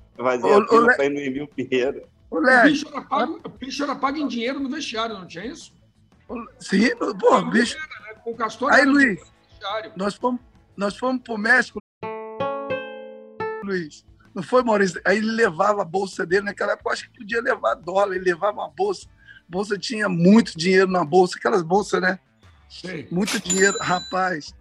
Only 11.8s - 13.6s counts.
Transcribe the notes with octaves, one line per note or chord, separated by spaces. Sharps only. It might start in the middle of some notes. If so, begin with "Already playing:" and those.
A3
C#4
C5
A4